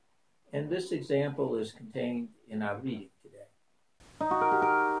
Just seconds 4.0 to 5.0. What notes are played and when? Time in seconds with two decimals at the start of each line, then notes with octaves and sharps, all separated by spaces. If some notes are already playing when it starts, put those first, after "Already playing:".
4.21 D#4
4.31 F#4
4.41 A#4
4.52 G4
4.62 A#4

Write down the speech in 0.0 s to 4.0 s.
And this example is contained in our reading today.